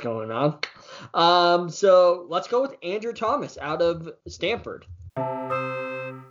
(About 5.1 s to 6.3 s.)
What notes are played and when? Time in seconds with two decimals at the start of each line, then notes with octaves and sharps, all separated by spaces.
5.17 C3 E5 A5
5.50 C5 D#6 E6